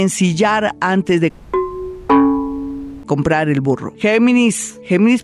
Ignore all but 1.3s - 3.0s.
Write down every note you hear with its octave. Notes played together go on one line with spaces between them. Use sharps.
F#4
C#4 A4 G#5 B5 C#6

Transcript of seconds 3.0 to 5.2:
comprar el burro. Géminis, Géminis